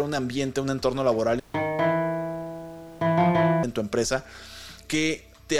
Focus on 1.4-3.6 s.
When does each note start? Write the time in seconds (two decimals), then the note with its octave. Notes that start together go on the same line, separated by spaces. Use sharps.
1.54 D#3
1.79 E3
3.01 E3
3.17 F3
3.35 E3